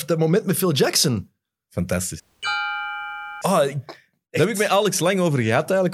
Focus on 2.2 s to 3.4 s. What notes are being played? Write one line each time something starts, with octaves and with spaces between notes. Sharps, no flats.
G#5 D#6 F6 G6 D7 F#7